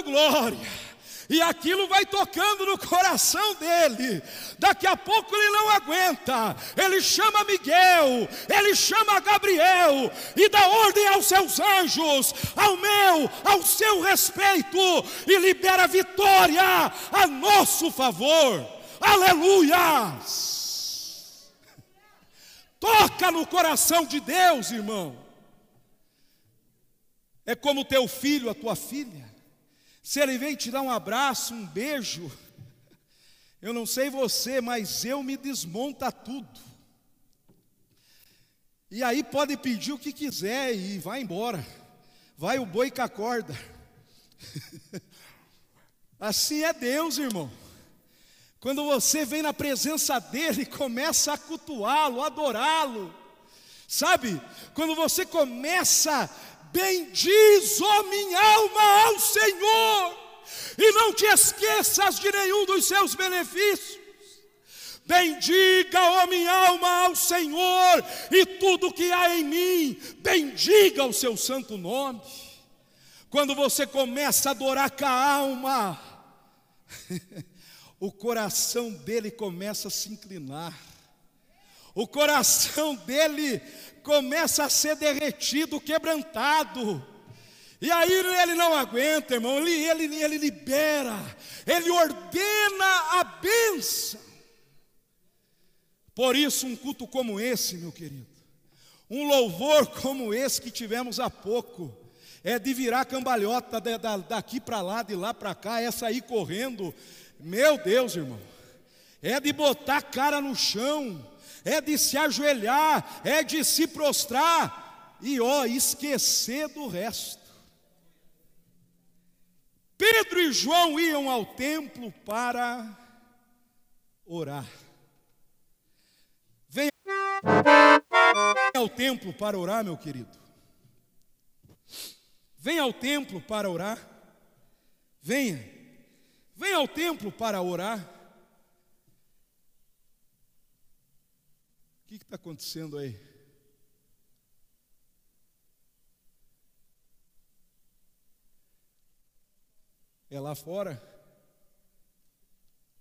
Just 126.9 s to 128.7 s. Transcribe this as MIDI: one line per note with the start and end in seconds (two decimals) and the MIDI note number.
127.08 127.38 67
127.45 127.60 44
127.45 127.60 50
127.45 127.60 53
127.45 127.60 54
127.45 127.60 57
127.66 127.96 62
127.66 127.96 63
127.66 127.96 69
127.66 127.96 71
127.66 127.96 72
127.66 127.96 74
128.13 128.31 64
128.13 128.31 66
128.13 128.31 70
128.13 128.31 77
128.34 128.52 56
128.34 128.52 86
128.55 128.68 67
128.55 128.68 72